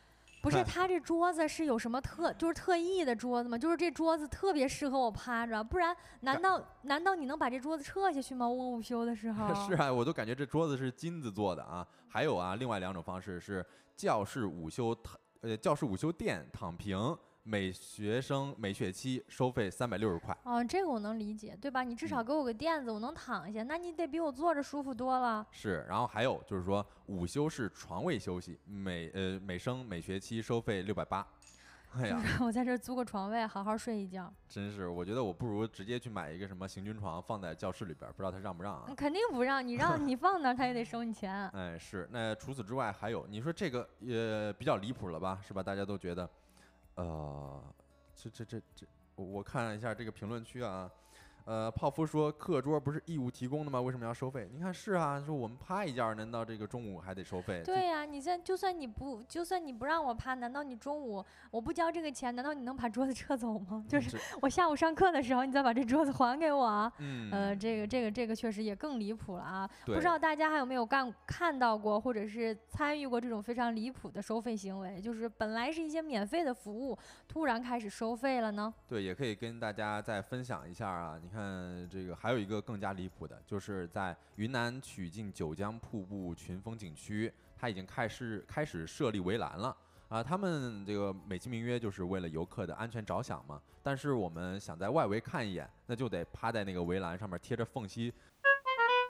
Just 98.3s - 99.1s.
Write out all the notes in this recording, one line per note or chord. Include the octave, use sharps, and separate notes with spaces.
C#5
C5
A#4
B4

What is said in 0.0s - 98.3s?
不是，他这桌子是有什么特，就是特意的桌子吗？就是这桌子特别适合我趴着，不然难道难道你能把这桌子撤下去吗？我午休的时候。是啊，我都感觉这桌子是金子做的啊。还有啊，另外两种方式是教室午休躺，呃，教室午休垫躺平。每学生每学期收费三百六十块。哦，这个我能理解，对吧？你至少给我个垫子，我能躺下，那你得比我坐着舒服多了。是，然后还有就是说，午休是床位休息，每呃每生每学期收费六百八。哎呀， 我在这租个床位，好好睡一觉。真是，我觉得我不如直接去买一个什么行军床放在教室里边，不知道他让不让啊？肯定不让，你让 你放那，他也得收你钱。哎，是。那除此之外还有，你说这个也比较离谱了吧？是吧？大家都觉得。呃，这这这这，我看了一下这个评论区啊。呃，泡芙说课桌不是义务提供的吗？为什么要收费？你看是啊，说我们趴一觉，难道这个中午还得收费？对呀，你在就算你不就算你不让我趴，难道你中午我不交这个钱，难道你能把桌子撤走吗？就是我下午上课的时候，你再把这桌子还给我。嗯，呃，这个这个这个确实也更离谱了啊！不知道大家还有没有干看到过或者是参与过这种非常离谱的收费行为？就是本来是一些免费的服务，突然开始收费了呢？对，也可以跟大家再分享一下啊！你。看这个，还有一个更加离谱的，就是在云南曲靖九江瀑布群峰景区，它已经开始开始设立围栏了啊。他们这个美其名曰就是为了游客的安全着想嘛。但是我们想在外围看一眼，那就得趴在那个围栏上面贴着缝隙，